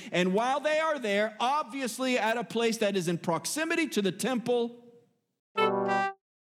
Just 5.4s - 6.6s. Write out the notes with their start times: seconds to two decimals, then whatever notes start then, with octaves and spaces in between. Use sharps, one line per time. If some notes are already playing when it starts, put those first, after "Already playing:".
5.56 B2 G3 A4
5.86 G4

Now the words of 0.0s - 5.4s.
And while they are there, obviously at a place that is in proximity to the temple,